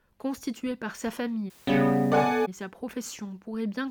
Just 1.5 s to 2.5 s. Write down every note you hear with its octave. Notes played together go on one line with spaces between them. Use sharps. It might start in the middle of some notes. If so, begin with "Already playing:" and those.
C#3 G3 B3
A4 D5 F#5 G#5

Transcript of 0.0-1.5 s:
constituée par sa famille